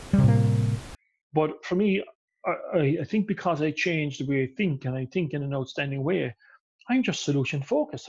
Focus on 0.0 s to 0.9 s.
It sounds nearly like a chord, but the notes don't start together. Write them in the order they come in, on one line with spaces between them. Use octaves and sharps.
G3 C3 A2 A#3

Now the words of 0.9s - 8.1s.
But for me, I, I think because I changed the way I think and I think in an outstanding way, I'm just solution focused.